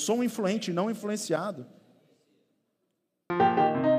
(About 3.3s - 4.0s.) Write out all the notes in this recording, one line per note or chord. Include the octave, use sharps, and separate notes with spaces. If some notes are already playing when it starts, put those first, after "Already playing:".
Already playing: F3
A#2 G4
D#3 G4
C3
D#4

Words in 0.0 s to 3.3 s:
sou um influente, não influenciado.